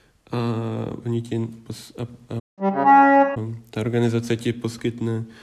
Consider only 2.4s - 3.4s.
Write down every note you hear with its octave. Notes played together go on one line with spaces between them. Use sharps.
G3
C#3
C#4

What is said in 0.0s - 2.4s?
a, oni ti, a, a